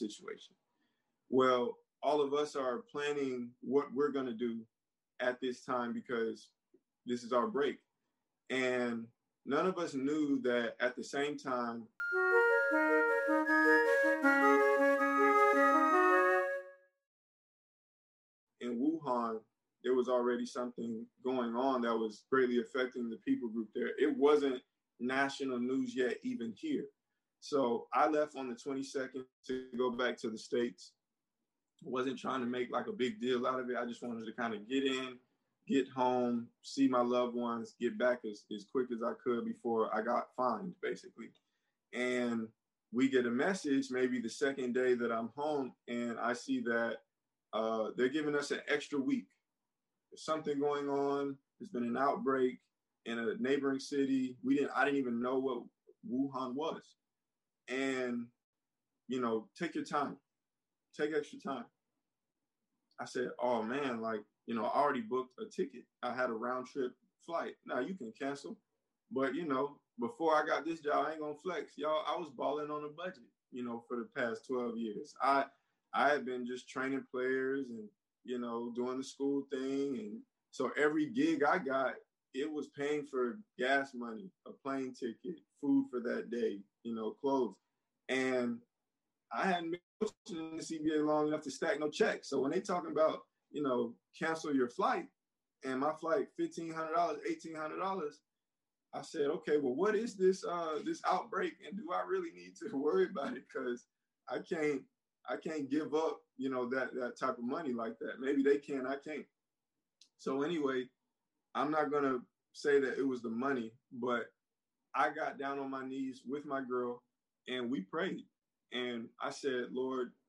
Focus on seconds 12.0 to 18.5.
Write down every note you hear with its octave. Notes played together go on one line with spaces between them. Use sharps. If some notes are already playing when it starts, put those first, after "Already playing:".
Already playing: F6
F#4
A#4
C#5
D#4
A#4
C#5
D#4
D#4 G#6
A#4
C#5
D#4
C#4 F6
G#4 D#6
C#5 C#6
C#4 C#6
C#4 D#6
G#4
C#5
C#4
D#4
F#4
C#5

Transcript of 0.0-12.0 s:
situation. Well, all of us are planning what we're going to do at this time because this is our break. And none of us knew that at the same time